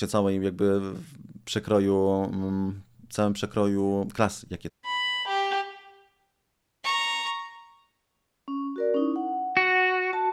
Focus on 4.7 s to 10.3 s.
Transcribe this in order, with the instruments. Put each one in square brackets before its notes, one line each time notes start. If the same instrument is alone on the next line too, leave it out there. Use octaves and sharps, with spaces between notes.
[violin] B5
G4
[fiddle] A#5 C#6
[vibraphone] C#4
F#4 A#4 D5
C#4 D#4 E4
F#5
[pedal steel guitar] F#4
[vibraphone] F#4 A5